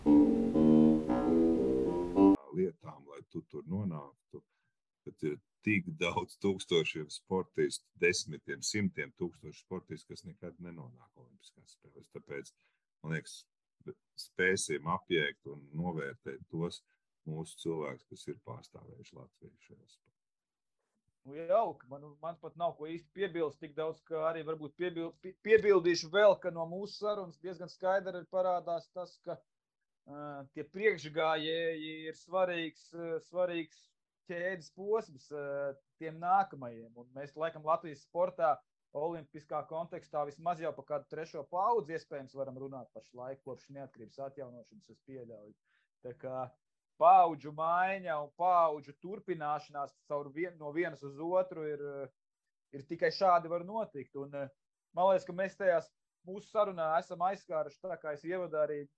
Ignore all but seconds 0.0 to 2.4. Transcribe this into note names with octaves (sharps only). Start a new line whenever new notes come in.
D2
F#1
D#2
B1
E2
C2
F2
G2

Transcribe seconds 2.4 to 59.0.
lietām, lai tu tur nonāktu. Kad ir tik daudz tūkstošiem sportistu, desmitiem, simtiem tūkstošu sportistu, kas nekad nenonāk Olimpiskās spēlēs. Tāpēc, man liekas, spēsim apjēgt un novērtēt tos mūsu cilvēkus, kas ir pārstāvējuši Latviju šajā spēlē. Nu, jauki. Man, man pat nav ko īsti piebilst, tik daudz, ka arī varbūt piebil, piebildīšu vēl, ka no mūsu sarunas diezgan skaidri parādās tas, ka tie priekšgājēji ir svarīgs, svarīgs ķēdes posms tiem nākamajiem. Un mēs, laikam, Latvijas sportā, olimpiskā kontekstā vismaz jau par kādu trešo paudzi iespējams varam runāt pašlaik, kopš neatkarības atjaunošanas es pieļauju. Tā kā paudžu maiņa un paudžu turpināšanās caur vien, no vienas uz otru ir, ir tikai šādi var notikt. Un, man liekas, ka mēs tajās mūsu sarunā esam aizskāruši, tā kā es ievadā arī